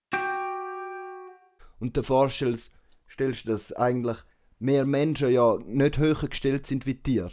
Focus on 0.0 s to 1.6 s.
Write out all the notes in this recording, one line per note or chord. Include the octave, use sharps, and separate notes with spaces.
F#4 G4 G5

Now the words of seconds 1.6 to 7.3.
und dir vorstellst, stellst, dass eigentlich mehr Menschen ja nicht höher gestellt sind wie Tiere.